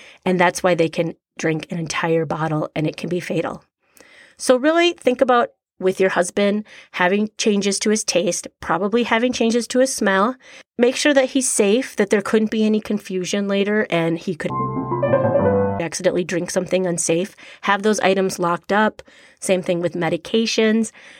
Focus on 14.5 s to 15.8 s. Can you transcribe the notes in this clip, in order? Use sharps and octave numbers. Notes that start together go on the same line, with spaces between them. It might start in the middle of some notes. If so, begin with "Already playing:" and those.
Already playing: C2 C6
A3
C3
F3 B5
D5
A1 C5
A1 C5
G2 D5
B4